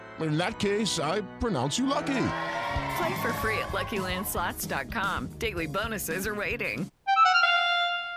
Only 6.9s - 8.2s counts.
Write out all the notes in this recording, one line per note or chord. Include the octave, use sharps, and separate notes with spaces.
G5
E6
F#5
F6
F5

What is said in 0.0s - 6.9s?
In that case, I pronounce you lucky. Play for free at LuckyLandSlots.com. Daily bonuses are waiting.